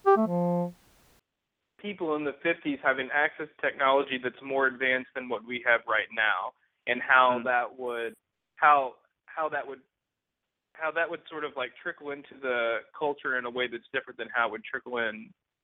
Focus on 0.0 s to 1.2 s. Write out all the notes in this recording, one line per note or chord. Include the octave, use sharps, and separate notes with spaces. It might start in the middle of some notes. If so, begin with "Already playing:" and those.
G4
A3
F3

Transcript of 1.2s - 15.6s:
people in the 50s having access to technology that's more advanced than what we have right now and how mm-hmm. that would how how that would how that would sort of like trickle into the culture in a way that's different than how it would trickle in